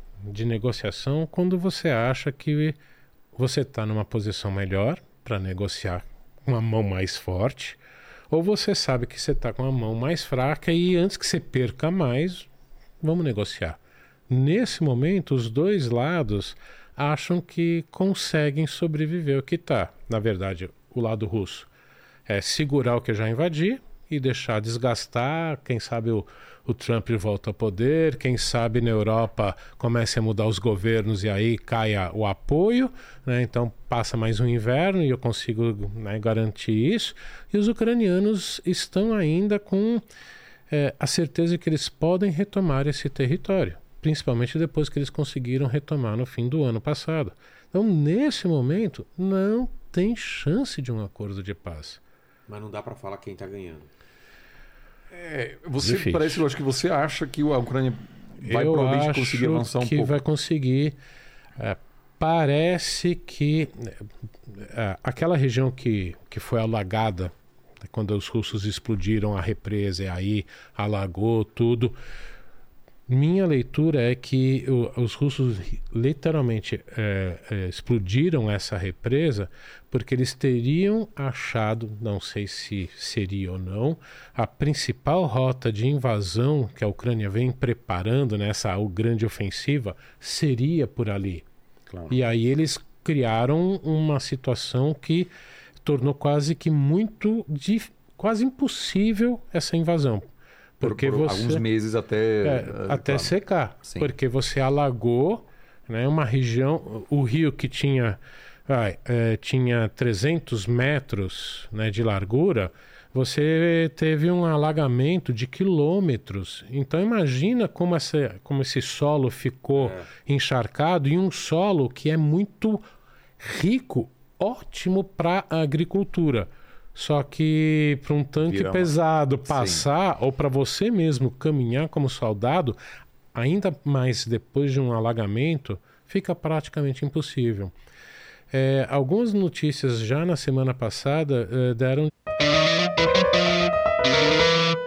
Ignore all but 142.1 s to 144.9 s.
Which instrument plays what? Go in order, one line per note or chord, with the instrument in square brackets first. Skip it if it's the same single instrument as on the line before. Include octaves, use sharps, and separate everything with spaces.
[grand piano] D#5
[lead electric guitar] D3 [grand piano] D5
[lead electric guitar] D#3 [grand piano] D#5
[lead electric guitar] E3
F3
[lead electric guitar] E3 [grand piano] B4
[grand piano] C5
[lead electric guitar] F#3 [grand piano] C#5
[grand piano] D5
[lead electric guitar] F3 [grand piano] D#5
[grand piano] E5
D#5
D#5
E5
B4
[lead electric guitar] C3
[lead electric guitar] C#3 [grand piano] A#4
[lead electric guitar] D3
[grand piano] B4
[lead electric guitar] D#3
[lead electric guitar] E3 [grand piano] B4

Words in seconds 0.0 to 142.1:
de negociação quando você acha que você está numa posição melhor para negociar com uma mão mais forte, ou você sabe que você está com uma mão mais fraca e antes que você perca mais, vamos negociar. Nesse momento, os dois lados acham que conseguem sobreviver o que está. Na verdade, o lado russo é segurar o que já invadi e deixar desgastar. Quem sabe o, o Trump volta ao poder, quem sabe na Europa comece a mudar os governos e aí caia o apoio. né? Então passa mais um inverno e eu consigo né, garantir isso. E os ucranianos estão ainda com é, a certeza que eles podem retomar esse território. Principalmente depois que eles conseguiram retomar no fim do ano passado. Então, nesse momento, não tem chance de um acordo de paz. Mas não dá pra falar quem tá ganhando. É, você Difícil. parece, eu acho que você acha que a Ucrânia vai eu provavelmente acho conseguir avançar um que pouco. vai conseguir. é, parece que é, aquela região que, que foi alagada né, quando os russos explodiram a represa e aí alagou tudo. Minha leitura é que o- os russos literalmente é, é, explodiram essa represa porque eles teriam achado, não sei se seria ou não, a principal rota de invasão que a Ucrânia vem preparando nessa o grande ofensiva seria por ali. Claro. E aí eles criaram uma situação que tornou quase que muito dif- quase impossível essa invasão. Por- Porque por você alguns meses até. é, eh, até claro. secar. Sim. Porque você alagou né, uma região, o rio que tinha, vai, eh, tinha 300 metros né, de largura, você teve um alagamento de quilômetros. Então imagina como, essa, como esse solo ficou É. encharcado e um solo que é muito rico, ótimo para a agricultura. Só que para um tanque Vira uma- pesado Sim. passar, ou para você mesmo caminhar como soldado, ainda mais depois de um alagamento, fica praticamente impossível. É, algumas notícias já na semana passada eh, deram